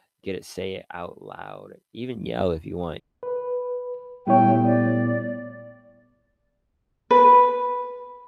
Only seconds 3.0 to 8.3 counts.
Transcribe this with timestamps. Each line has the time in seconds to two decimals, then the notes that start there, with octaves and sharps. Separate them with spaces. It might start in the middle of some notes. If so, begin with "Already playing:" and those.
3.23 B4
4.27 A#2 G3 A3 B3 E4 C#5 G5
4.64 D5
7.11 B4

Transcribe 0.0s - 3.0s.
Get it, say it out loud. Even yell if you want.